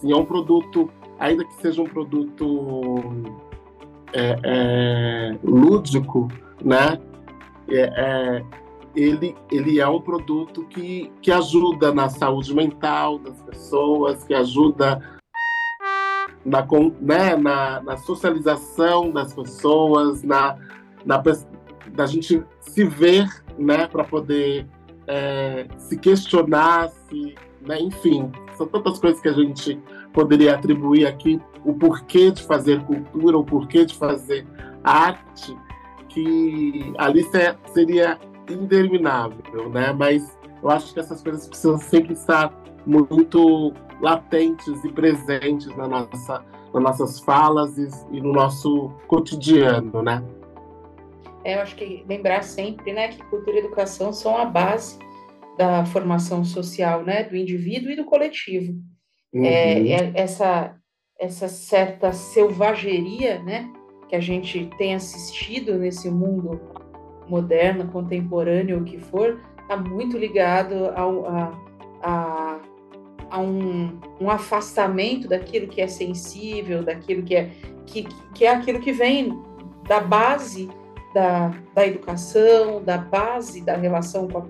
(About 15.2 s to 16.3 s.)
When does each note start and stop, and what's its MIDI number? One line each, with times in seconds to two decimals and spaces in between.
15.36 15.73 82
15.82 16.23 67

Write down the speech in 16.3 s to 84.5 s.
na, né, na, na socialização das pessoas, na, na da gente se ver, né, para poder é, se questionar, se, né, enfim, são tantas coisas que a gente poderia atribuir aqui o porquê de fazer cultura, o porquê de fazer arte, que a lista seria interminável, né? Mas eu acho que essas coisas precisam sempre estar muito latentes e presentes na nossa, nas nossas falas e, e no nosso cotidiano, né? É, eu acho que lembrar sempre, né, que cultura e educação são a base da formação social, né, do indivíduo e do coletivo. Uhum. É, é, essa essa certa selvageria, né, que a gente tem assistido nesse mundo moderno, contemporâneo, o que for, está muito ligado ao, a, a, a um, um, afastamento daquilo que é sensível, daquilo que é, que, que é aquilo que vem da base da, da educação, da base da relação